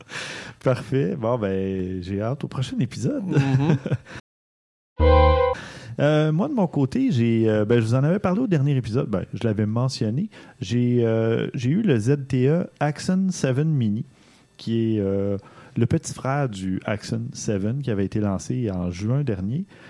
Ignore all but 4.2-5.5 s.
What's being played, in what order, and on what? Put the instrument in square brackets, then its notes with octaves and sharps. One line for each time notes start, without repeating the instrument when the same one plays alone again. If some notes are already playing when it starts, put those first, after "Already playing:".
[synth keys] D#2 [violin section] B4 C5 G5